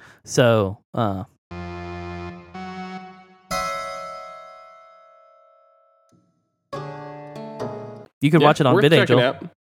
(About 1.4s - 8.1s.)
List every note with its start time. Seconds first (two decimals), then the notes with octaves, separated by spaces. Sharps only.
1.51 F2
2.54 F#3
3.51 C#5 D#5 E5 F#5 C6 D#6
6.73 D3 G4 G#4 C#5
7.36 A3
7.60 A#1 C#3 G#3 A#5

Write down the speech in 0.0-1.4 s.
so uh,